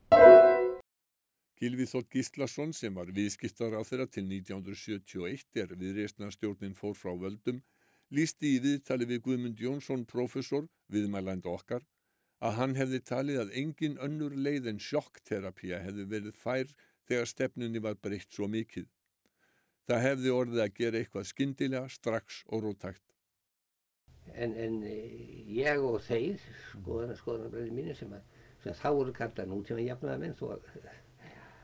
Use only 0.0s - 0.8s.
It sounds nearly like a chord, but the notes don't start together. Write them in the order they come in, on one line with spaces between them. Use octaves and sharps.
E5 C5 B4 F#4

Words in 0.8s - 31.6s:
Gilvið Þótt Gíslason sem var viðskiptar á þeirra til 1971 er viðreistna stjórnin fór frá völdum lísti í viðtali við Guðmund Jónsson professor, viðmælænda okkar, að hann hefði talið að engin önnur leið en sjokkterapía hefði verið fær þegar stefnunni var breytt svo mikið. Það hefði orðið að gera eitthvað skindilega, strax og rótækt. En, en ég og þeir, skoðan, skoðanabræðin mínu sem, að, sem þá voru kallað nútíma jafnaða menn, þó að